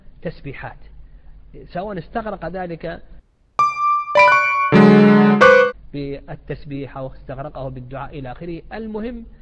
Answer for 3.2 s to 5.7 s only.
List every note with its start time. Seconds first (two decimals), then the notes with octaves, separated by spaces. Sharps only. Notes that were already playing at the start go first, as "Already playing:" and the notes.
3.59 D6
4.15 D5 B5 D7
4.28 C#6 F#6
4.72 D3 F#3 G#3
5.41 B4 C5 C#6 D6 F#6